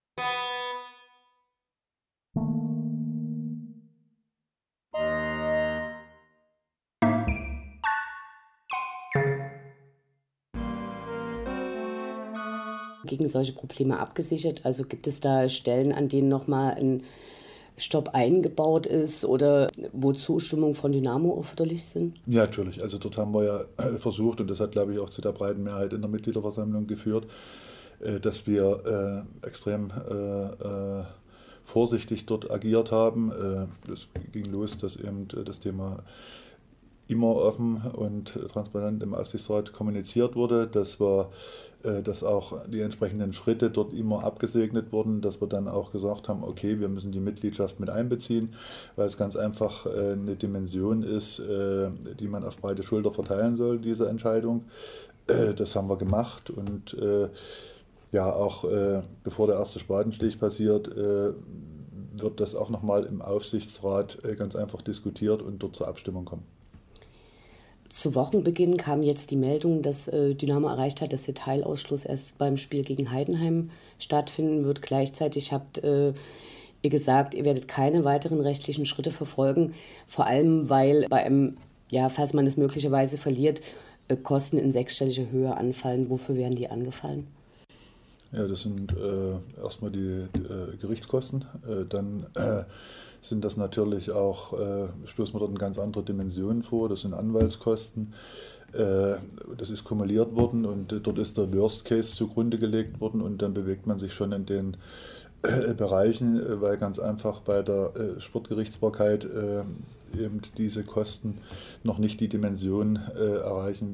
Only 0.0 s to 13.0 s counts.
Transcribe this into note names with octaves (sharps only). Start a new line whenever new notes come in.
B3
D#3 A3 A#3
D#2 D#5 A#5 C6
A2 A#3 D#4 E5
C#2 D7
A5 C#6 F#6 A6
F#5 C6 D#7
C#3 A6 C7
A1 G3 A#3 C6
A#4
G3 C4 F#4 C5
A3
C#6 D#6 F#6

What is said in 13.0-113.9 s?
gegen solche Probleme abgesichert? Also gibt es da Stellen, an denen nochmal ein Stopp eingebaut ist oder wo Zustimmung von Dynamo erforderlich sind? Ja, natürlich. Also dort haben wir ja versucht, und das hat, glaube ich, auch zu der breiten Mehrheit in der Mitgliederversammlung geführt, äh, dass wir äh, extrem äh, vorsichtig dort agiert haben. Das ging los, dass eben das Thema immer offen und transparent im Aufsichtsrat kommuniziert wurde, dass, wir, äh, dass auch die entsprechenden Schritte dort immer abgesegnet wurden, dass wir dann auch gesagt haben, okay, wir müssen die Mitgliedschaft mit einbeziehen, weil es ganz einfach äh, eine Dimension ist, äh, die man auf breite Schulter verteilen soll, diese Entscheidung. Das haben wir gemacht und ja, auch bevor der erste Spatenstich passiert, wird das auch nochmal im Aufsichtsrat ganz einfach diskutiert und dort zur Abstimmung kommen. Zu Wochenbeginn kam jetzt die Meldung, dass äh, Dynamo erreicht hat, dass der Teilausschluss erst beim Spiel gegen Heidenheim stattfinden wird. Gleichzeitig habt äh, ihr gesagt, ihr werdet keine weiteren rechtlichen Schritte verfolgen, vor allem weil bei einem, ja, falls man es möglicherweise verliert, äh, Kosten in sechsstelliger Höhe anfallen. Wofür werden die angefallen? Ja, das sind äh, erstmal die, die äh, Gerichtskosten. Äh, dann äh, sind das natürlich auch, äh, stoßen wir dort in ganz andere Dimensionen vor. Das sind Anwaltskosten. Äh, das ist kumuliert worden und dort ist der Worst Case zugrunde gelegt worden und dann bewegt man sich schon in den Bereichen, weil ganz einfach bei der Sportgerichtsbarkeit eben diese Kosten noch nicht die Dimension erreichen